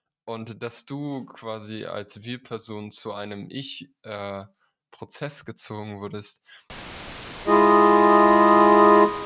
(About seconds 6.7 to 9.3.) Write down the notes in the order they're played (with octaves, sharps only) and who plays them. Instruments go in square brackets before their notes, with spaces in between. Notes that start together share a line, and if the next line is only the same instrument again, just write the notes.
[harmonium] G#3 E4 F4 G#4 D#5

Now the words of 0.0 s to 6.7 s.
Und dass du quasi als Wir-Person zu einem Ich-Prozess äh, gezogen wurdest,